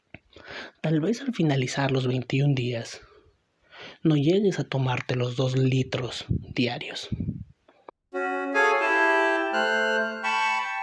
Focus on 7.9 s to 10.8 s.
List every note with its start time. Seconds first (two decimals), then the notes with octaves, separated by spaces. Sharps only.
8.14 C#4 F#4
8.54 G#4 A4 C#5 F5 G#5
8.81 E4 G4 G5 A5
9.53 A3 C5 F6 F#6
10.23 G5 A5 B5 C#6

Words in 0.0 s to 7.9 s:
Tal vez al finalizar los 21 días no llegues a tomarte los dos litros diarios